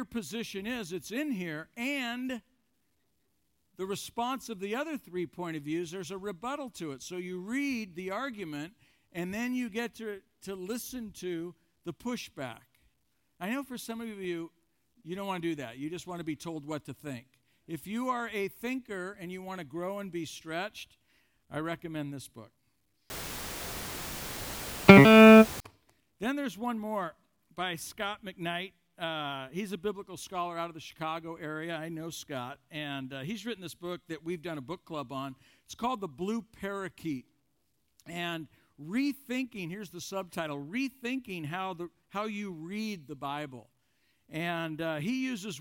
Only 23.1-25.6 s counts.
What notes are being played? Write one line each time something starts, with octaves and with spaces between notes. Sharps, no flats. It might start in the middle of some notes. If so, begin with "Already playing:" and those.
G3
C#3
A3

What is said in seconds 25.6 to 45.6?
Then there's one more by Scot McKnight. Uh, he's a biblical scholar out of the Chicago area. I know Scott. And uh, he's written this book that we've done a book club on. It's called The Blue Parakeet. And rethinking, here's the subtitle Rethinking how, the, how you read the Bible. And uh, he uses